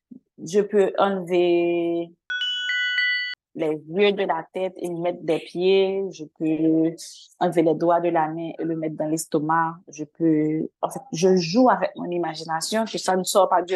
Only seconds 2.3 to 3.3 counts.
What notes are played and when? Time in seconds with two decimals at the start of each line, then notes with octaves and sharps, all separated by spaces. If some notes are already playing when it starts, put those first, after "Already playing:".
Already playing: F#6
2.41 F#7
2.69 B6
2.98 B6